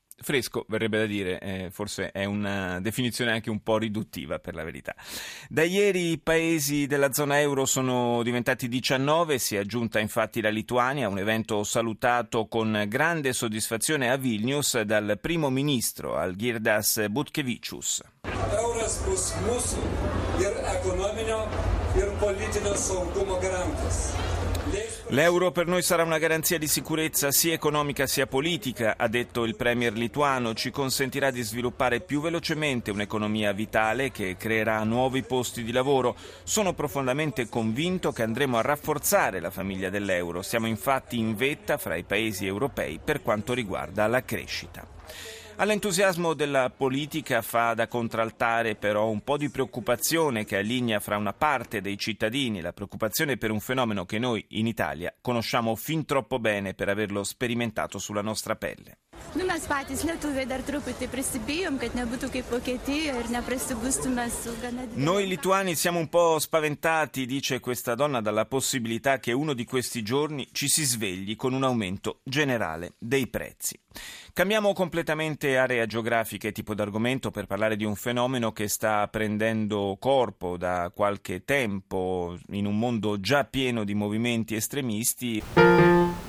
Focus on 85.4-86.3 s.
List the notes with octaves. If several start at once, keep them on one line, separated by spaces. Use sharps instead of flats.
F3 A#4
F3